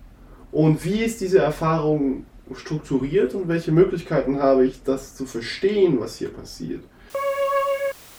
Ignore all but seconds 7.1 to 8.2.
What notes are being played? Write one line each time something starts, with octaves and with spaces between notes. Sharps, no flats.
C#5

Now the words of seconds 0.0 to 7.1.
Und wie ist diese Erfahrung strukturiert und welche Möglichkeiten habe ich, das zu verstehen, was hier passiert?